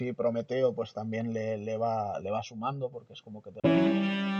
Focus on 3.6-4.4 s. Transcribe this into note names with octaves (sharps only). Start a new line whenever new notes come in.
E3 C#4 E4
F#3
G3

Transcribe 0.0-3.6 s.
y Prometeo, pues también le, le va, le va sumando, porque es como que te